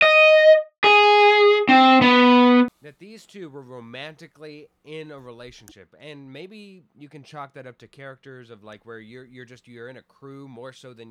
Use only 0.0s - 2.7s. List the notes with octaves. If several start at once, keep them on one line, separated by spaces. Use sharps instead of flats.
D#5
G#4
C4
B3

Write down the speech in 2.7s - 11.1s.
that these two were romantically in a relationship and maybe you can chalk that up to characters of like where you're you're just you're in a crew more so than